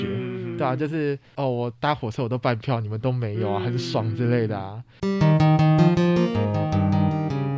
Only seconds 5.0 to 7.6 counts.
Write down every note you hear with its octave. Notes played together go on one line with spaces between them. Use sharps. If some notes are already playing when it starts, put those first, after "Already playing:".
G3
D#3
D#3
D#3
F3
F3
A#3
G#2
D#3
G2
D#3
G3
C#3